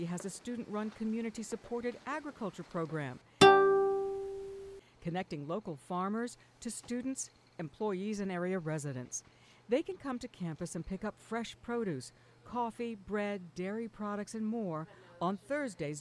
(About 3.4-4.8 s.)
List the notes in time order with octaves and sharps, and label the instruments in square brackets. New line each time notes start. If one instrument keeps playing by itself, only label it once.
[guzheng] G4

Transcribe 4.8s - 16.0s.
connecting local farmers to students, employees, and area residents. They can come to campus and pick up fresh produce, coffee, bread, dairy products, and more on Thursdays